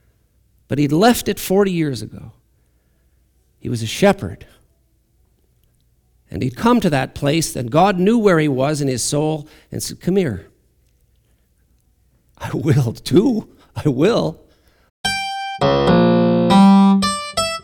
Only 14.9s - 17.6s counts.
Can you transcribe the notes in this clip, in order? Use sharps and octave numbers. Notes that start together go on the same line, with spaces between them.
G5
C#2
A#1
G3
D5
E5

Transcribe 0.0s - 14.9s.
But he'd left it 40 years ago. He was a shepherd. And he'd come to that place, and God knew where he was in his soul and said, Come here. I will too. I will.